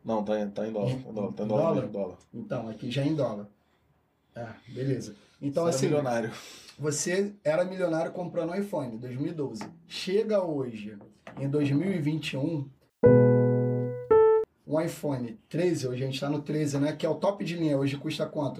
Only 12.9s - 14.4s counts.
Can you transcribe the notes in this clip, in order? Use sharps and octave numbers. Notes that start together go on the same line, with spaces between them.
B2 G#3 B4
A4